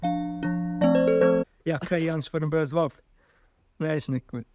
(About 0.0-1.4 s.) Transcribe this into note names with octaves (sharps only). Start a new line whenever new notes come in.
F3 D4 F5
F3 D4
F3 A3 C4 D5
C5
A4
F3 A3 C4 C5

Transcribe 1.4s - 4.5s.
Ja, keine Angst vor dem bösen Wolf. Nein, ist nicht gut.